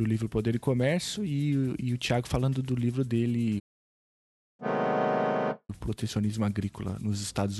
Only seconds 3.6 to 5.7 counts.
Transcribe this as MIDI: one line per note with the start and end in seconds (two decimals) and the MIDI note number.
4.62 5.51 48
4.62 5.51 51
4.62 5.51 54
4.62 5.51 56
4.62 5.51 57
4.62 5.51 59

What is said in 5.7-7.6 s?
O Protecionismo Agrícola nos Estados